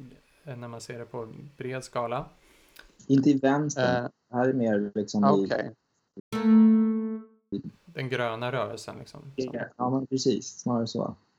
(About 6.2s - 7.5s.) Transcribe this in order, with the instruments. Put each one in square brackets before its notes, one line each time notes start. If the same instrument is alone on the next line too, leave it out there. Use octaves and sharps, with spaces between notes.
[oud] A3 A#3